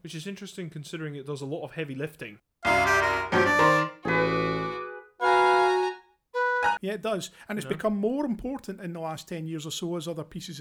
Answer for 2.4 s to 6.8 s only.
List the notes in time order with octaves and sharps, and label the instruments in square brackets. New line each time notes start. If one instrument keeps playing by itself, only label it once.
[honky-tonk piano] C2 F#2 [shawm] F5
[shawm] G4
A#4
[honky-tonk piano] G2 F3 F#3 [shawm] G4
[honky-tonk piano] D4 [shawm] D5
[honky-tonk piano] D#3 A#4 C5
[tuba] A1 [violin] F#4 D6 [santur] G#4 B4
[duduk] F#4 [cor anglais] B4 [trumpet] F5 [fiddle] G#5 A#5
[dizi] B4
[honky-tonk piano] G#5 A#5 F#6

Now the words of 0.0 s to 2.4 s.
Which is interesting considering it does a lot of heavy lifting.